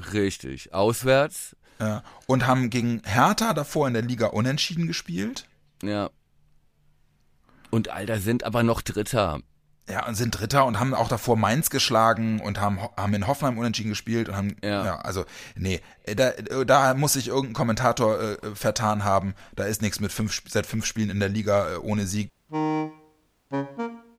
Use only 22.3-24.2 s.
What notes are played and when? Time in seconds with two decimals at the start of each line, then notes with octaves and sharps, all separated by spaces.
22.52 D#3
23.53 C#3
23.78 A#3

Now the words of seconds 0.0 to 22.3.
Richtig. Auswärts, Ja. Und haben gegen Hertha davor in der Liga unentschieden gespielt. ja. Und Alter, sind aber noch Dritter. Ja, und sind Dritter und haben auch davor Mainz geschlagen und haben, haben in Hoffenheim unentschieden gespielt und haben, ja, Ja. also, nee, da, da muss sich irgendein Kommentator äh, vertan haben. Da ist nichts mit fünf, seit fünf Spielen in der Liga äh, ohne Sieg.